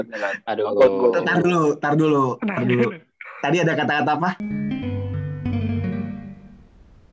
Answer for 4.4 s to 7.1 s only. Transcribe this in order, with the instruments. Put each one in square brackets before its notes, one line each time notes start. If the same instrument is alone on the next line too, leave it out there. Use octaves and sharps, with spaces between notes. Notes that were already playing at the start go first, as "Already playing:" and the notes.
Already playing: [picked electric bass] G#3
D3
C4
G2 B3
D3
G2 B3
A#3
A3
A#3
D3
F#3
G3